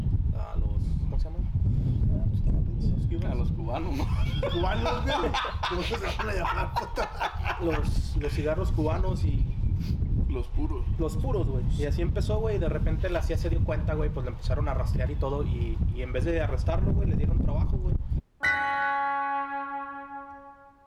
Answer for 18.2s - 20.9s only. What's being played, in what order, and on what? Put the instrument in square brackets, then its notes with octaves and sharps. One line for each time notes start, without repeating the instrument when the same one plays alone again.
[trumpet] C#4 [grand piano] F#6 A#6 B6